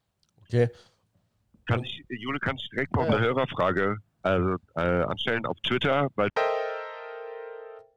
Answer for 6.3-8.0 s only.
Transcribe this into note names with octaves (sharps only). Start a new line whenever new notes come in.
A4 A#4 C5 D#5 E5 G5